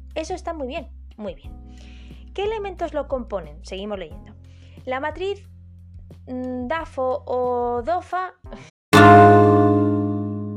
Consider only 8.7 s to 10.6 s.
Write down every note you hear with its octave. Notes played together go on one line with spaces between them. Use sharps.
G#2 D4 F4